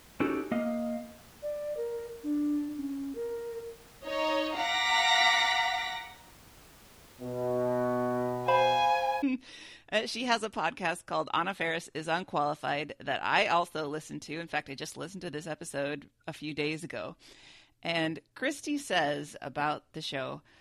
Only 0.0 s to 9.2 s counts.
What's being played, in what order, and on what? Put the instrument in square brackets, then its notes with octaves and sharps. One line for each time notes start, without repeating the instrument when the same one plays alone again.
[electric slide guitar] C#4 D#4 F#4 G4 A4
A#3 D#5 F5
[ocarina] D5
A#4
D4
C#4
A#4
[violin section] D#4 C#5 D#5
F5 F#5 A#5 D6 A#6 B6
[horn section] B2
[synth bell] C5 F5 B5 [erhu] G#5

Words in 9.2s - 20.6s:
Uh, she has a podcast called Anna Faris is Unqualified that I also listen to. In fact, I just listened to this episode a few days ago. And Christy says about the show,